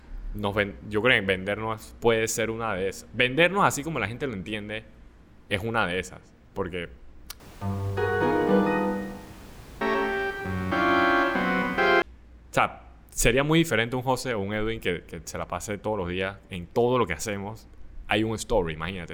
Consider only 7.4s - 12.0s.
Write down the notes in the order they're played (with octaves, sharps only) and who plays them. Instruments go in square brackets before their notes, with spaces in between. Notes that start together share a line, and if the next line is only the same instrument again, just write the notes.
[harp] G2
F#4 G#4 A#4
A#3 B3 D#4 F4 G#4 A#4
G3 D4 B4
D#6 A#6
[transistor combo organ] A3 C#4 G4 E5 A#5
G4
F#2
C#4 D4 E4 F4 G5
F#3 B3 C4
F4 G4 G#4 C5 E5 G5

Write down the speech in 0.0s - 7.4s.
Nos ven- yo creo que vendernos puede ser una de esas. Vendernos así como la gente lo entiende es una de esas. Porque, o